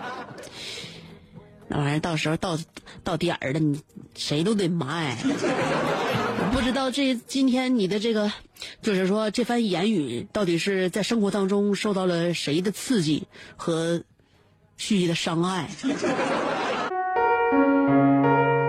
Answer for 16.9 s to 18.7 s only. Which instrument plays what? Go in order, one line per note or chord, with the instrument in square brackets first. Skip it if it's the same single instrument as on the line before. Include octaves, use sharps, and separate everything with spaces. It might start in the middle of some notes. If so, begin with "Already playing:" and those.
Already playing: [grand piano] F#4
A#4
C#4
C#3
A#4